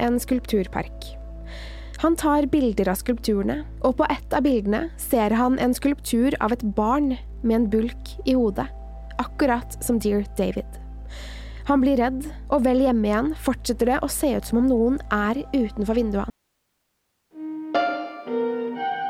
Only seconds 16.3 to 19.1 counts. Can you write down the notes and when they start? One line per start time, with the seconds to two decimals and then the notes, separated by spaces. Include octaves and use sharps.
17.33 D#4
17.74 D5 F5
18.23 B3 A#4
18.77 F#5 G5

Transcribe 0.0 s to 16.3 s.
en skulpturpark. Han tar bilder av skulpturene, og på ett av bildene ser han en skulptur av et barn med en bulk i hodet, akkurat som Dear David. Han blir redd, og vel hjemme igjen fortsetter det å se ut som om noen er utenfor vinduet